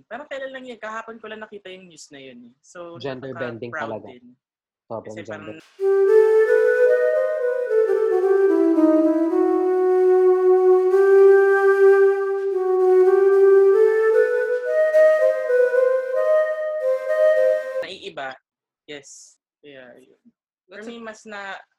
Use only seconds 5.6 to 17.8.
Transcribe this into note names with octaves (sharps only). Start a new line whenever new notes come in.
G4
A4
B4
D#5
C5
B4
A4
G4
A4
F#4
G4
E4
D#4
E4
F#4
G4
F#4
F#4
G4
G4
A4
B4
D#5
D#5
C5
B4
C5
D#5
C5
D#5
C5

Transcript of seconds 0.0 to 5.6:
Parang kailan lang yun, kahapon ko lang nakita yung news na yun. Eh. So, Gender bending talaga. Din. Sobrang Kasi parang gender.